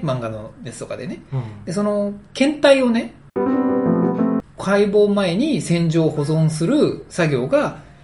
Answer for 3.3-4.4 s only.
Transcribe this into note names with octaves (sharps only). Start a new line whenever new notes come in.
G3 B3
C4
B3 D4
G3 B3
F3 A3
G3 B3
A3 C4